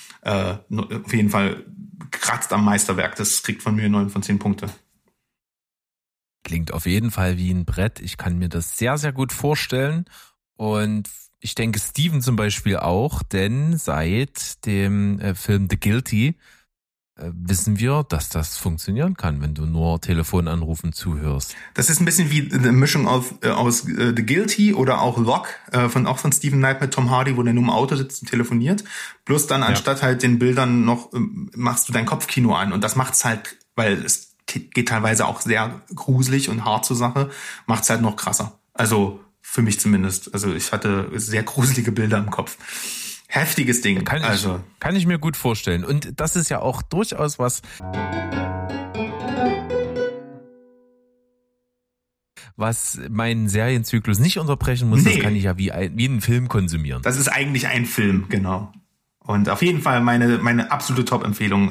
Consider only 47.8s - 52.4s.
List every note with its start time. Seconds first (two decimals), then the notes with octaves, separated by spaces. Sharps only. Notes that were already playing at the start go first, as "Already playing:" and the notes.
Already playing: F#2
47.93 D3 G3
48.12 E4
48.32 F#2 C#4
48.69 F#2 C#4
48.94 A3
49.07 D3
49.20 B3
49.28 C#4
49.36 B3
49.45 E2 G4
49.70 B4
49.83 C#3
49.96 B4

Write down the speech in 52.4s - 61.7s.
was meinen Serienzyklus nicht unterbrechen muss. Nee. Das kann ich ja wie, ein, wie einen Film konsumieren. Das ist eigentlich ein Film, genau. Und auf jeden Fall meine, meine absolute Top-Empfehlung.